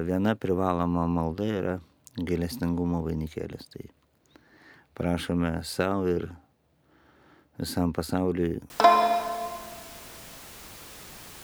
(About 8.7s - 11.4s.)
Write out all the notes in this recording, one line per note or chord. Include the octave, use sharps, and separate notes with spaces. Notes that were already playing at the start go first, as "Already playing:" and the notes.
A3 F4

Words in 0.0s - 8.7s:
viena privaloma malda yra gailestingumo vainikėlis. Tai prašome savo ir visam pasauliui,